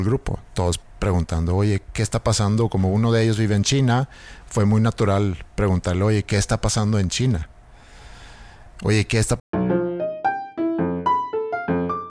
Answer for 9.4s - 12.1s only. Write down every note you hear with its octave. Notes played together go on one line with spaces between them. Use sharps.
B1
F3
D#5
G5
E4
F2
B5
A4
F5
F2
D6